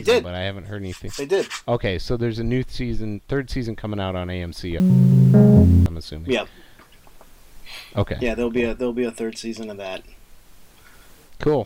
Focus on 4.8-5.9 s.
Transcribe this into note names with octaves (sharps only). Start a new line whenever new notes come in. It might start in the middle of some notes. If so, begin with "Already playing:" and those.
Already playing: F#3
C3
C3
G#3
F2